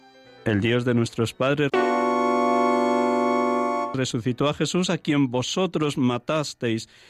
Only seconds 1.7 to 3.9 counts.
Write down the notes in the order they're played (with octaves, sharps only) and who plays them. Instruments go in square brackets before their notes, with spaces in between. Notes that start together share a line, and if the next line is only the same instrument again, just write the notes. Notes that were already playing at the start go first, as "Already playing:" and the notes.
[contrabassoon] B2 [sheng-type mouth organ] D4 F4 C#6 [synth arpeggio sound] F#4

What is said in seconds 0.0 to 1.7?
El Dios de nuestros padres